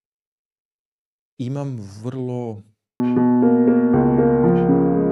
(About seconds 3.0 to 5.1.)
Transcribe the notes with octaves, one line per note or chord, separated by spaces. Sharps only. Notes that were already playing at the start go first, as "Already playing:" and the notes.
Already playing: B2
B2
A#3
A#3
C#2
A#3
F3
C#3
G#3